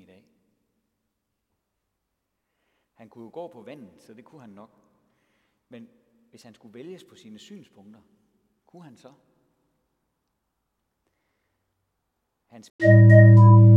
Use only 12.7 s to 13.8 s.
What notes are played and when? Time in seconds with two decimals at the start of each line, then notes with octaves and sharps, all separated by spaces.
12.82 A2 G3 D#5
13.10 D#5
13.38 E4